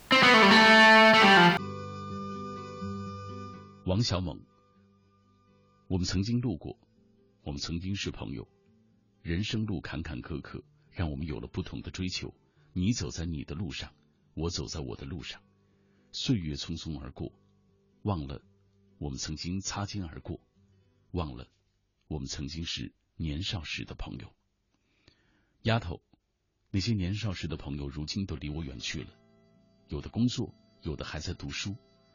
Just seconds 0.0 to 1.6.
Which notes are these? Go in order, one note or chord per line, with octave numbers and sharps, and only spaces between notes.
C4
B3
A3
G3
A3
A3
G3
F3